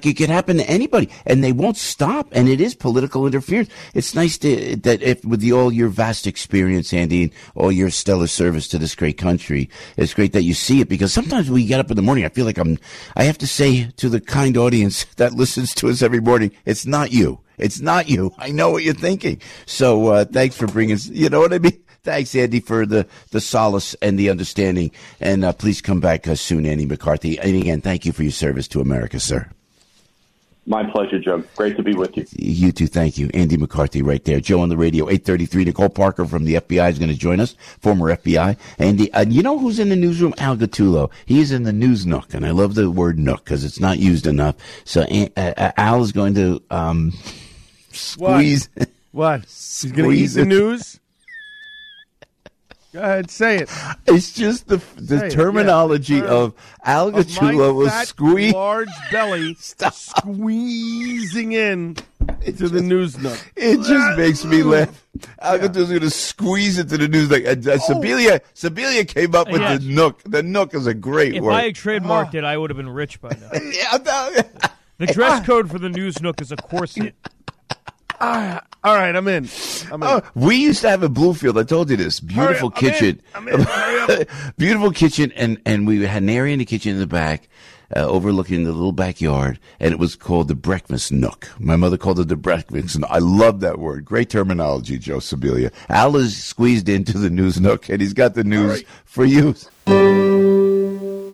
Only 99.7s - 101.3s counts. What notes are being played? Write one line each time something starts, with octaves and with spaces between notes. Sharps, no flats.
G3 G4 D5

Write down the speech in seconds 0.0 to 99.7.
it could happen to anybody, and they won't stop. And it is political interference. It's nice to that if with the, all your vast experience, Andy, and all your stellar service to this great country, it's great that you see it because sometimes you get up in the morning, I feel like I'm. I have to say to the kind audience that listens to us every morning, it's not you. It's not you. I know what you're thinking. So uh, thanks for bringing. You know what I mean. Thanks, Andy, for the the solace and the understanding. And uh, please come back uh, soon, Andy McCarthy. And again, thank you for your service to America, sir. My pleasure, Joe. Great to be with you. You too. Thank you, Andy McCarthy, right there. Joe on the radio, eight thirty three. Nicole Parker from the FBI is going to join us. Former FBI. Andy, uh, you know who's in the newsroom? Al Gattulo. He's in the news nook, and I love the word nook because it's not used enough. So uh, uh, Al is going to um, squeeze. What? He's going to eat Squeeze the news? Go ahead, say it. It's just the the Say terminology yeah, the of Al Of my was fat, squeeze. large belly squeezing in to the news nook. It just makes me laugh. Al Gattulo's going to squeeze into the news. Like uh, uh, Sibilia, Sibilia came up with Yes. the nook. The nook is a great If word. If I had trademarked it, I would have been rich by now. yeah, The dress code for the news nook is a corset. I, All right, I'm in. I'm in. Oh, we used to have a Bluefield. I told you this beautiful Hurry up, I'm in. kitchen, I'm in. Hurry beautiful kitchen, and and we had an area in the kitchen in the back, uh, overlooking the little backyard, and it was called the breakfast nook. My mother called it the breakfast. nook. I love that word. Great terminology, Joe Sibilia. Al is squeezed into the news nook, and he's got the news for you